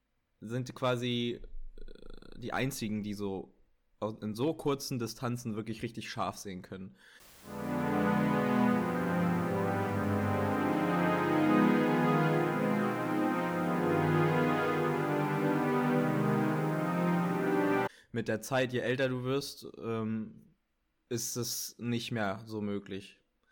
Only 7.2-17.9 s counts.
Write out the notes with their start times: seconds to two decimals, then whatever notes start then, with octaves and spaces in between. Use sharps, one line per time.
7.41 F2 D3 G#3 B3 D4
8.01 B2 G#3 B3
8.61 G2 F3 C4
9.22 G#2 G3 B3
9.82 G2 D3 G#3 C4
10.43 D3 F3 C4 D#4 G#4
11.03 F3 G#3 B3 D#4 G#4
11.63 D#3 B3 F4 G#4
12.24 B2 G#3 C4
12.85 F3 C4 D#4
13.45 G2 D#3 B3 F4 G#4
14.05 D#3 B3 F4 G#4
14.66 D3 G3 D4
15.26 D#3 G3 B3
15.87 C3 D#3 G#3
16.48 F3 C4 D#4
17.08 B2 G3 D4 G4